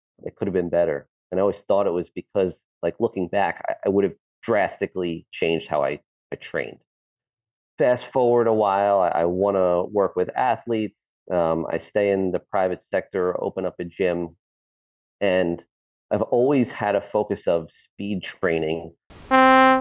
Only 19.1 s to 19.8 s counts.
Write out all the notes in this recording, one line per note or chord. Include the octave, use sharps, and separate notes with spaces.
C4